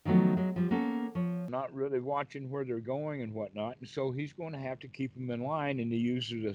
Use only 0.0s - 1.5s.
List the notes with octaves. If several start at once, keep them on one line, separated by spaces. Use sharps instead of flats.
D#3 F3 F#3 A3 B3
F#3 G#3
F3 G3
A#3 B3 C#4 A4
F3 C#5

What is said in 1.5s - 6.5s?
not really watching where they're going and whatnot. And so he's going to have to keep them in line, and he uses a